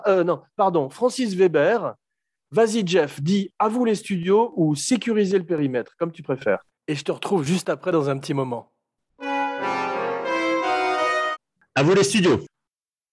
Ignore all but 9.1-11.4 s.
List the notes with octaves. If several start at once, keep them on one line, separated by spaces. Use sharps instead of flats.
C#4 B4
G#2 C3 F3 G3
C3 F3 A#3 C#4
E4 C5
D#4 F#4 B4 D#5 F5 F#5
D#5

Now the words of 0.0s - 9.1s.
euh, non, pardon, Francis Weber. Vas-y, Jeff, dis à vous les studios ou sécurisez le périmètre, comme tu préfères. Et je te retrouve juste après dans un petit moment.